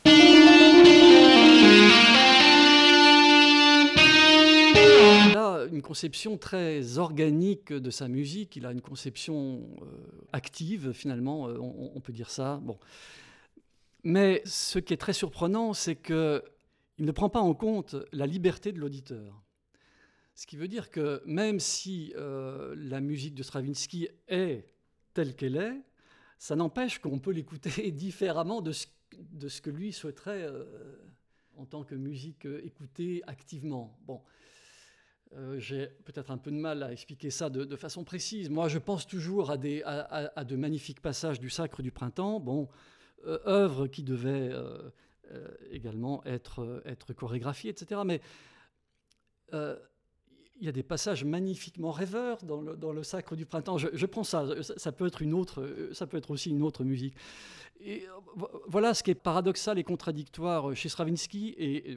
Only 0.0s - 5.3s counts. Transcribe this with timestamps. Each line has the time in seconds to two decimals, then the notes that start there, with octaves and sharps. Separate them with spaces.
0.06 D4 D#4
0.20 F4
0.33 D#4
0.47 F4
0.60 D#4
0.74 F4
0.85 D4 D#4
1.01 F4
1.10 C4 D#4
1.29 F4
1.36 A#3
1.43 D#4
1.62 G#3 F4
1.89 A#3
2.14 C4
2.40 D4
3.97 D#4
4.75 D4 G#4
5.01 G#3